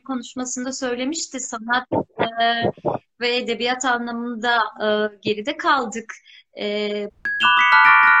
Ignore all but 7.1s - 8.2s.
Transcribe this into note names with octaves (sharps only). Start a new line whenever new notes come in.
G#6
B5 D6 F#6 E7 F7 G7
D#6 B6 C#7
A5 B5 D6 F6 F#6 B6
C#6 D6 F6 A6 A#6 D7
F6 F#6 A#6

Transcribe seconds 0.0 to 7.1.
konuşmasında söylemişti. Sanat e, ve edebiyat anlamında e, geride kaldık. E,